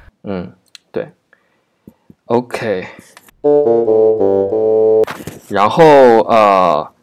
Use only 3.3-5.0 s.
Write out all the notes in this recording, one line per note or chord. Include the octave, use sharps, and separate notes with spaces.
D3
A#2
A2
G2
A2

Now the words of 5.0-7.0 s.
然后呃，